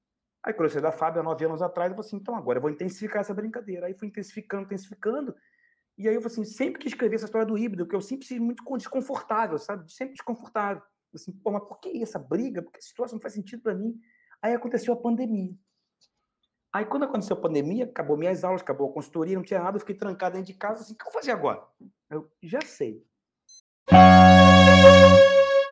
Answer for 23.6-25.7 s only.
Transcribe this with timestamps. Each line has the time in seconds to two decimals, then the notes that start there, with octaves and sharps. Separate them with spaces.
23.92 F#2 C#5 F#5